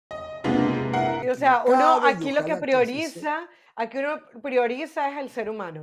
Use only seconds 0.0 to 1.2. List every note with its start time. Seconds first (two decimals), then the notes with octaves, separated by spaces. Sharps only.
0.11 D#5
0.44 C3 G#3 A#3 B3 D4 F4
0.93 E4 A#4 F#5 C7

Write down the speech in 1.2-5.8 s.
Sí, o sea, uno aquí lo que prioriza, aquí uno prioriza es al ser humano,